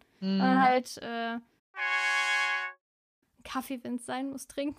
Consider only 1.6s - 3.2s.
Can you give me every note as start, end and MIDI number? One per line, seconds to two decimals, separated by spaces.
1.77 2.69 66
1.77 2.69 73
1.77 2.69 80
1.77 2.69 84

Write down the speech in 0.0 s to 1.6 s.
mhm. und halt äh,